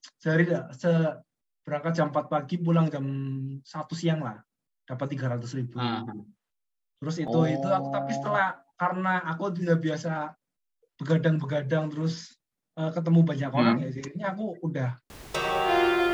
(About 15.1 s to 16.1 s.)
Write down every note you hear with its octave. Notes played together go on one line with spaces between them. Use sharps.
D#3 F#3 G4
F4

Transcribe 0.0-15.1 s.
sehari se berangkat jam 4 pagi pulang jam satu siang lah. Dapat tiga ratus ribu. Ah. terus itu itu aku tapi Oh. setelah karena aku tidak biasa begadang-begadang terus eh, ketemu banyak orang Hmm. ya jadinya aku udah